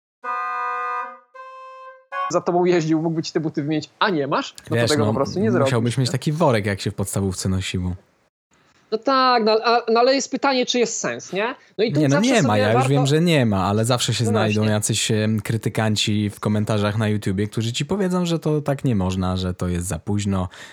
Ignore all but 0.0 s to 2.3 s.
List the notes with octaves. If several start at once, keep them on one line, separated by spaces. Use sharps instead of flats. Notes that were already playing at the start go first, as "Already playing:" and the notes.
B3 B4 C5
C5
C#5 F#5 G#5 C6